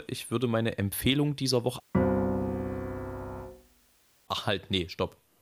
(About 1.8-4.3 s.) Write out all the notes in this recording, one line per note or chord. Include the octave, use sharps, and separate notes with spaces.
G1 C2 F#4 C5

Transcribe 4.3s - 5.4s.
Ach halt, nee, stopp.